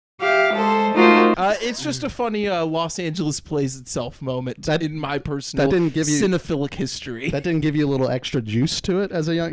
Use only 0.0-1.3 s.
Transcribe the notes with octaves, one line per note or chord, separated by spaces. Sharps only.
G4 E5 F5
G#3 A4 C5
A3 D#4 F4 F#4 A#4 C5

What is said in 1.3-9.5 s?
Uh, it's just a funny uh, Los Angeles plays itself moment in my personal that didn't give you cinephilic history. That didn't give you a little extra juice to it as a young.